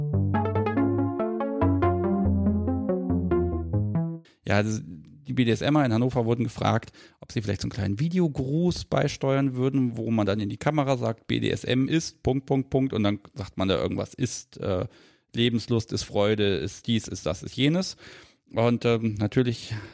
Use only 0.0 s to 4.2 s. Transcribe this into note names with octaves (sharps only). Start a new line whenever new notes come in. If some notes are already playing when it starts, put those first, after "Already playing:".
Already playing: D3
G2
A3 G#4
A4
G#2 A4
G#4
C#4 F4
C#4
A3
C#4
F#2 E4
F#2 F4
G3
F2
G#3
C4
F#3
F2
E2 F4
E2
G#2
E3